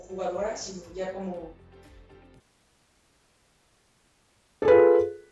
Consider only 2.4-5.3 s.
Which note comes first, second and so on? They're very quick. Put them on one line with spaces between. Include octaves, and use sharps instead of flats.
A4 G#4 B4 F4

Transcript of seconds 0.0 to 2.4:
jugadora, sino ya como,